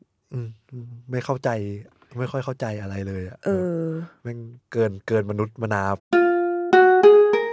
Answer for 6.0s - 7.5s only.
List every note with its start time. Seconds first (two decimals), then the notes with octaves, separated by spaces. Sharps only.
6.13 F4
6.73 F#4
7.03 G#4
7.33 A#4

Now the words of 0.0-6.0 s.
อืมไม่เข้าใจไม่ค่อยเข้าใจอะไรเลยอะเออแม่งเกินเกินมนุษย์มนา